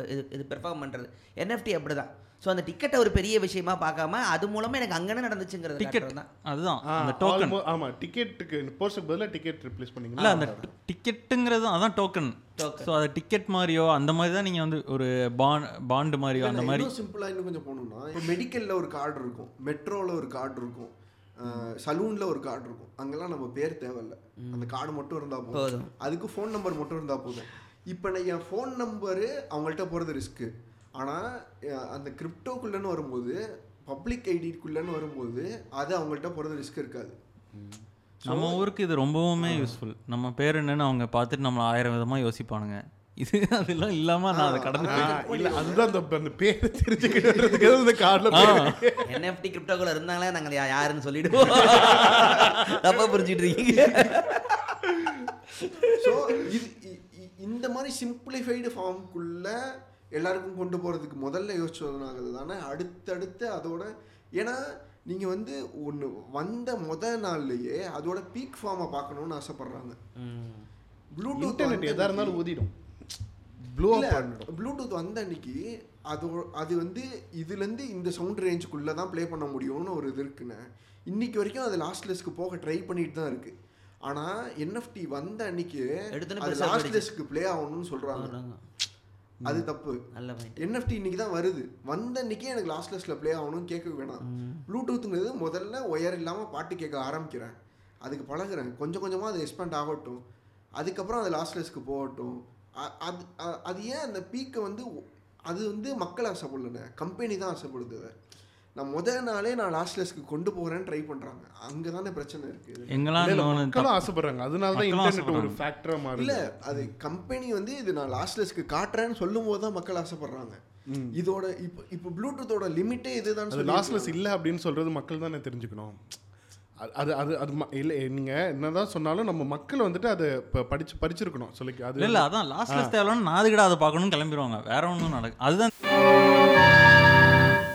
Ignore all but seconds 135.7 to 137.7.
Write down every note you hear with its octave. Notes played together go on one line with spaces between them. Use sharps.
C3 G3 C#4 D5
E2 G2 C3 A#5 G#6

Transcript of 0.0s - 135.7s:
இது இது பெர்ஃபார்ம் பண்ணுறது என்எஃப்டி அப்படி தான் ஸோ அந்த டிக்கெட்டை ஒரு பெரிய விஷயமா பார்க்காம அது மூலமாக எனக்கு அங்கே என்ன நடந்துச்சுங்கிறது டிக்கெட் தான். அதுதான் அந்த டோக்கன் almo- ஆமா டிக்கெட்டுக்கு போஸ்ட்டுக்கு பதிலாக டிக்கெட் ரிப்ளேஸ் இல்ல பண்ணீங்களா? அந்த டிக்கெட்டுங்கிறது அதான் டோக்கன் Token. ஸோ அது டிக்கெட் மாதிரியோ அந்த மாதிரி தான் நீங்கள் வந்து ஒரு பாண்ட் பாண்டு மாதிரியோ அந்த மாதிரி இன்னும் சிம்பிளா இன்னும் கொஞ்சம் போகணும்னா இப்போ மெடிக்கல்ல ஒரு கார்டு இருக்கும் மெட்ரோல ஒரு கார்டு இருக்கும். சலூன்ல ஒரு கார்டு இருக்கும். அங்கெல்லாம் நம்ம பேர் தேவையில்ல. அந்த கார்டு மட்டும் இருந்தா போதும். அதுக்கு ஃபோன் நம்பர் மட்டும் இருந்தா போதும். இப்போ நான் என் ஃபோன் நம்பரு அவங்கள்ட்ட போறது ரிஸ்க்கு ஆனா அஹ், அந்த கிரிப்டோக்குள்ளன்னு வரும்போது பப்ளிக் ஐடிக்குள்ளன்னு வரும்போது அது அவங்கள்ட்ட போறது ரிஸ்க் இருக்காது. நம்ம ஊருக்கு இது ரொம்பவுமே யூஸ்ஃபுல் நம்ம பேர் என்னன்னு அவங்க பார்த்துட்டு நம்மளை ஆயிரம் விதமாக யோசிப்பானுங்க. இது அதெல்லாம் இல்லாம நான் அதை கடந்து இல்ல அதுதான் அந்த அந்த பேரை தெரிஞ்சுக்கிட்டு அந்த கார்டில் என்எஃப்டி கிரிப்டோக்குள்ள இருந்தாங்களே நாங்கள் யாருன்னு சொல்லிடுவோம். தப்பா புரிஞ்சுட்டு இருக்கீங்க ஸோ இது இந்த மாதிரி சிம்பிளிஃபைடு ஃபார்முக்குள்ள எல்லாருக்கும் கொண்டு போகிறதுக்கு முதல்ல யோசிச்சதுனாகிறது தானே அடுத்தடுத்து அதோட ஏன்னா நீங்கள் வந்து ஒன்று வந்த முத நாள்லயே அதோட பீக் ஃபார்மை பார்க்கணுன்னு ஆசைப்படுறாங்க. ப்ளூடூத் இன்டர்நெட் எதா இருந்தாலும் ஊதிடும். ப்ளூ ப்ளூடூத் வந்த அன்னைக்கு அது அது வந்து இதுலேருந்து இந்த சவுண்ட் ரேஞ்சுக்குள்ளே தான் ப்ளே பண்ண முடியும்னு ஒரு இது இருக்குன்னு. இன்னைக்கு வரைக்கும் அது லாஸ்ட்லெஸ்க்கு போக ட்ரை பண்ணிட்டு தான் இருக்கு. ஆனால் என்எஃப்டி வந்த அன்னைக்கு அது லாஸ்ட்லெஸ்க்கு ப்ளே ஆகணும்னு சொல்கிறாங்க அது தப்பு. என்எஃப்டி இன்னைக்கு தான் வருது. வந்த அன்னைக்கே எனக்கு லாஸ்ட்லெஸ்ல ப்ளே ஆகணும்னு கேட்க வேணாம். ப்ளூடூத்துங்கிறது முதல்ல ஒயர் இல்லாமல் பாட்டு கேட்க ஆரம்பிக்கிறேன். அதுக்கு பழகுறேன். கொஞ்சம் கொஞ்சமாக அது எக்ஸ்பேண்ட் ஆகட்டும். அதுக்கப்புறம் அது லாஸ்ட்லெஸ்க்கு போகட்டும். அ- அது அது ஏன் அந்த பீக்கை வந்து அது வந்து மக்கள் ஆசைப்படலண்ணே கம்பெனி தான் ஆசைப்படுது. நான் முத நாளே நான் லாஸ்ட்லெஸ்க்கு கொண்டு போகிறேன்னு ட்ரை பண்ணுறாங்க அங்கே தானே பிரச்சனை இருக்குது இன்னொன்னு மக்களும் ஆசைப்படுறாங்க. அதனால தான் இன்டர்நெட் ஒரு ஆசைப்படுறாங்க. ஃபேக்டரா மாறுது. இல்ல அது கம்பெனி வந்து இது நான் லாஸ்ட்லெஸ்க்கு காட்டுறேன்னு சொல்லும் போது தான் மக்கள் ஆசைப்படுறாங்க. இதோட இப்போ இப்போ ப்ளூடூத்தோட லிமிட்டே இதுதான் லாஸ்ட்லெஸ் இல்லை அப்படின்னு சொல்றது மக்கள் தானே தெரிஞ்சுக்கணும். அது- அது அது இல்லை நீங்க என்னதான் சொன்னாலும் நம்ம மக்கள் வந்துட்டு அதை இப்போ படிச்சு படிச்சிருக்கணும். சொல்லி அது இல்ல அதான் லாஸ்ட்லெஸ் தேவையான நான் அதுக்கிட்ட அதை பார்க்கணும்னு கிளம்பிடுவாங்க வேற ஒன்றும் நடக்கு அதுதான்